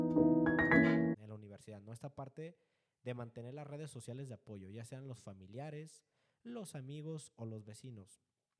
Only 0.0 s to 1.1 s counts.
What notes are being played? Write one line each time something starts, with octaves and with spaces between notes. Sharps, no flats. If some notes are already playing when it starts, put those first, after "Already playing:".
Already playing: E3 B3 D#4
E3 B3 D#4
G#6
A#6
E3 A#3 C#4 G#6 B6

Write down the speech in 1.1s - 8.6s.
en, la universidad, ¿no? Esta parte de mantener las redes sociales de apoyo, ya sean los familiares, los amigos o los vecinos.